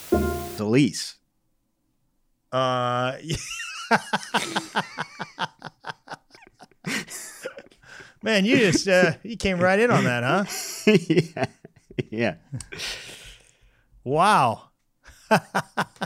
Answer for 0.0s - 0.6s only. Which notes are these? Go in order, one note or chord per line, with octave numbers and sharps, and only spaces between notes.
D#2 C#3 G#3 F4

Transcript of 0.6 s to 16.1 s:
Elise. Uh, man, you just uh, you came right in on that, huh? yeah. Yeah. Wow.